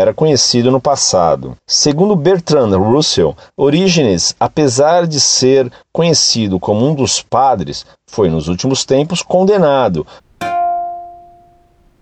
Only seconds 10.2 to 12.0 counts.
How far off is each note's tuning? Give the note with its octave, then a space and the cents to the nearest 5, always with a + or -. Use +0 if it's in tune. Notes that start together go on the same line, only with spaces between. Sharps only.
F4 +0 G5 -15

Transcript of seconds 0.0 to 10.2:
era conhecido no passado. Segundo Bertrand Russell, Orígenes, apesar de ser conhecido como um dos padres, foi nos últimos tempos condenado